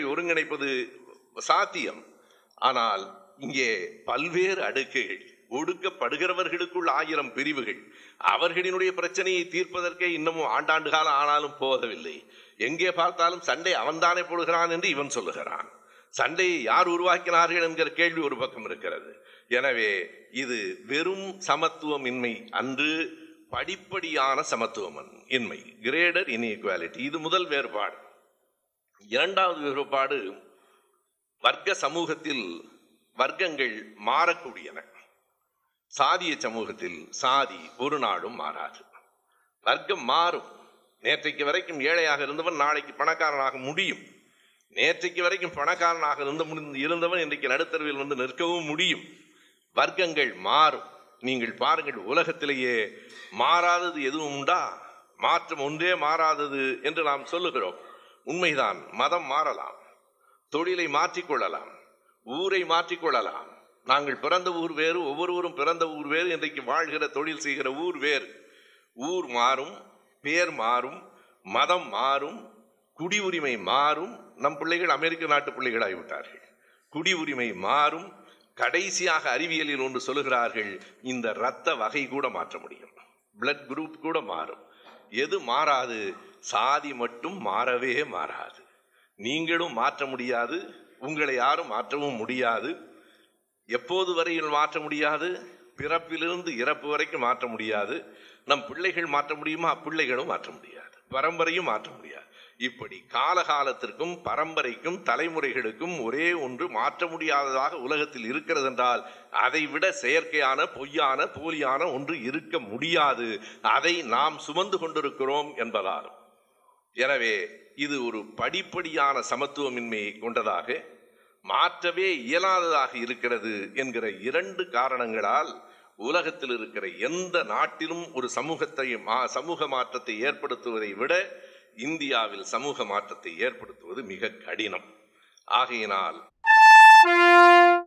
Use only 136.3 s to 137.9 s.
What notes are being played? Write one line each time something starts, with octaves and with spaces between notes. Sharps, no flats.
A5
F4